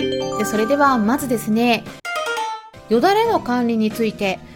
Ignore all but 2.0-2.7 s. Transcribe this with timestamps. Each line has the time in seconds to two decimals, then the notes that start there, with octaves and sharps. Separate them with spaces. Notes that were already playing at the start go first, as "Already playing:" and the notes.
2.05 F5
2.16 D#5
2.26 A#4
2.37 A4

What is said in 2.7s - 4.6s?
よだれの管理について。